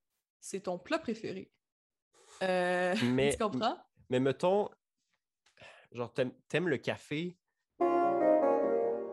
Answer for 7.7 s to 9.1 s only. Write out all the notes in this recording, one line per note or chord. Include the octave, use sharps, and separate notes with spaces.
D#2 C#4 F4
C#3 G3
C2 C4 D#4
A#2 G3 A#3 C#4
C2 A#3
A#2 G3